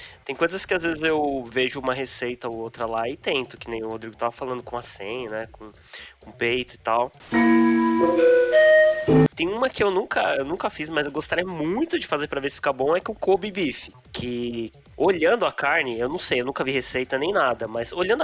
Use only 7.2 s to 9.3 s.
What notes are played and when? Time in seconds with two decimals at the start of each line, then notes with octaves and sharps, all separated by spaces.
7.32 A#3 E4 A#6 C#7
7.99 F4 C5
8.17 B4
8.51 D#5
9.08 D#2 C4 A4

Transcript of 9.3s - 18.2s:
Tem uma que eu nunca, eu nunca fiz, mas eu gostaria muito de fazer para ver se fica bom, é com o Kobe Beef. Que olhando a carne, eu não sei, eu nunca vi receita nem nada, mas olhando